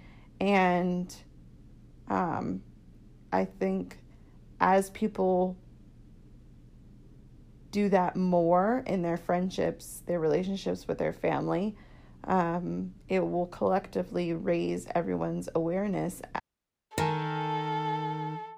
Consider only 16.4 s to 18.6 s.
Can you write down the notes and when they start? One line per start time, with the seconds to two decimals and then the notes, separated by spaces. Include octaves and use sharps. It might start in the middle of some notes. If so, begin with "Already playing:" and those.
16.98 D#3 A4 A#4 G#5 A5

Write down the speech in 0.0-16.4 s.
And um, I think as people do that more in their friendships, their relationships with their family, um, it will collectively raise everyone's awareness